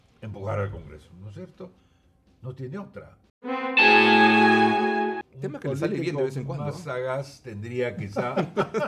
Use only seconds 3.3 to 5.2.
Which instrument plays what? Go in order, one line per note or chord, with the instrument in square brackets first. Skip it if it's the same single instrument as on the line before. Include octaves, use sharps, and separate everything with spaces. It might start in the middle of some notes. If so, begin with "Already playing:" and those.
[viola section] B3 C4
[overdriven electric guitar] A2 A5 [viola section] F#4 G#4 G#5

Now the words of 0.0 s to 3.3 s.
empujar al Congreso, ¿no es cierto? No tiene otra.